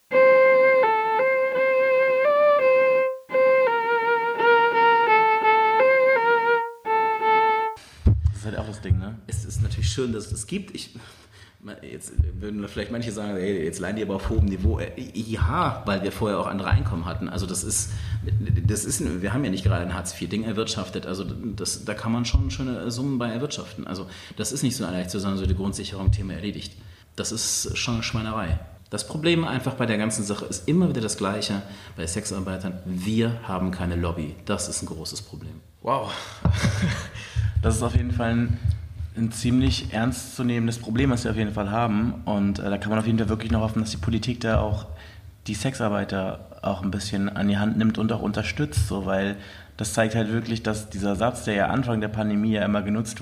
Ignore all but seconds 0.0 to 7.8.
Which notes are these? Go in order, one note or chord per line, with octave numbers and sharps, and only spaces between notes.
C5
A4
C5
C5
D5
C5
C5
A#4
A#4
A#4
A4
A4
C5
A#4
A4
A4